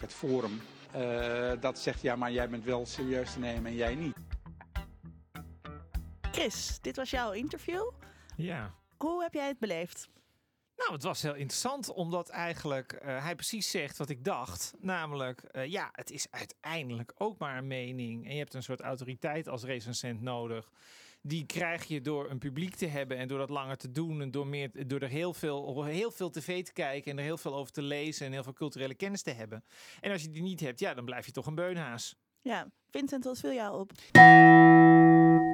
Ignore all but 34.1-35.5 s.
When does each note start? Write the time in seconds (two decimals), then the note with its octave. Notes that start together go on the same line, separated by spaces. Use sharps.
34.15 E3 F#5 A#6